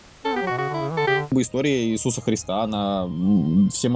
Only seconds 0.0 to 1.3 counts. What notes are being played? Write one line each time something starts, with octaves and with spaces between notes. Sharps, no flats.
C#4 A4
B3 G4
F#3
F#4
B2
C#3 F#4
D3
E4
C#3
E3
D3 A4
C#3 G4
D3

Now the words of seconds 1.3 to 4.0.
бы история Иисуса Христа, она всем